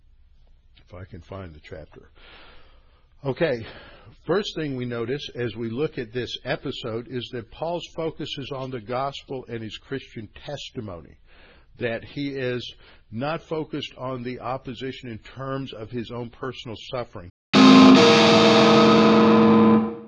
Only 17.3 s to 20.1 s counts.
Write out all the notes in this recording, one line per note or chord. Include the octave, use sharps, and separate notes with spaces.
F#3 G#3 A#3 C4
A3 D#4 E4 A#4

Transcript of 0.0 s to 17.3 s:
if I can find the chapter. Okay, first thing we notice as we look at this episode is that Paul's focus is on the gospel and his Christian testimony. That he is not focused on the opposition in terms of his own personal suffering.